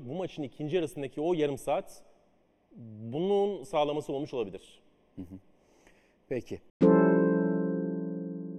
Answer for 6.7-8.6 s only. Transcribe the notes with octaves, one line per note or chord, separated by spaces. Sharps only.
F3 G3 C#4 E4 A4 C5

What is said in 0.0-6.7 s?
Bu maçın ikinci yarısındaki o yarım saat bunun sağlaması olmuş olabilir. Peki.